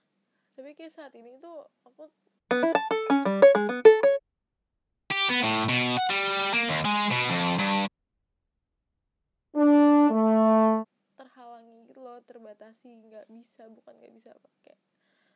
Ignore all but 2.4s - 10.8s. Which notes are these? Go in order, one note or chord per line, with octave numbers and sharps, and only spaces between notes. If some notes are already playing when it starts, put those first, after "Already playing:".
B3
E4
A5
A4
C#4
G3
C#5
G#3
B3
A4
C#5
G4
B3
A2
B2
F#5
G3
A#3
D#2
G#3
B2
F2
G2
D4
A3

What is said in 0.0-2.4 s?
tapi kayak saat ini tuh aku